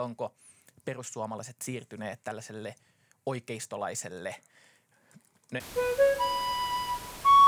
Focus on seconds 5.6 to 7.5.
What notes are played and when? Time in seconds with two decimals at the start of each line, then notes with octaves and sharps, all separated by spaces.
5.75 B4
5.97 C#5
6.18 B5
7.24 C#6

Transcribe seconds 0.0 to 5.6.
onko perussuomalaiset siirtyneet tällaiselle oikeistolaiselle no